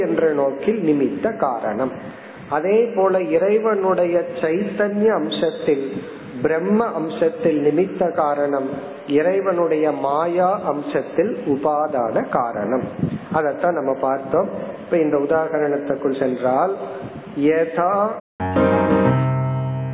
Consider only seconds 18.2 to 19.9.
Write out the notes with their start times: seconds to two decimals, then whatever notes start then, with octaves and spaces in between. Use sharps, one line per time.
18.40 F#2
18.56 D#3 G3 C4 D#4
18.72 F#2
18.88 D#3 G3 C4 D#4
19.05 C3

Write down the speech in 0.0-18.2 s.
என்ற நோக்கில் நிமித்த காரணம். அதே போல இறைவனுடைய சைத்தன்ய அம்சத்தில் பிரம்ம அம்சத்தில் நிமித்த காரணம் இறைவனுடைய மாயா அம்சத்தில் உபாதான காரணம். அதத்தான் நம்ம பார்த்தோம். இப்ப இந்த உதாகரணத்துக்குள் சென்றால் யதா